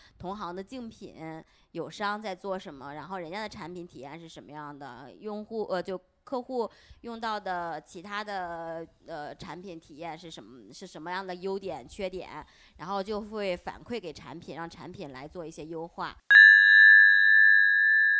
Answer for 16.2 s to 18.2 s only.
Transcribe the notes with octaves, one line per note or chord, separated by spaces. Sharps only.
G#6 A6